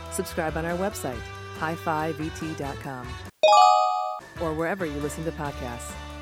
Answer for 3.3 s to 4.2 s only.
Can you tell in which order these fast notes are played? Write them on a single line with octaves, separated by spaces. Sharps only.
D#5 G#5 D6 F#5 D#6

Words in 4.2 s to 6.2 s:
or wherever you listen to podcasts.